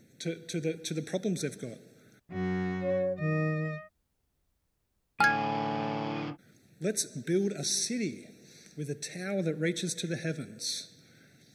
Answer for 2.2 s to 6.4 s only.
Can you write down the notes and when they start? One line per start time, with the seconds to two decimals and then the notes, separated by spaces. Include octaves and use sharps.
2.31 F#2 F#4
2.82 C#5
3.20 D#3 D#5
5.20 A2 D3 E3 G#5 F6 G#6